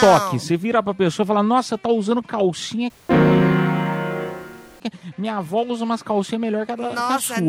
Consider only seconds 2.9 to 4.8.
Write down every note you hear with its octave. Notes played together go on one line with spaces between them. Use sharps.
D#3 F#3 A#3 C4 F4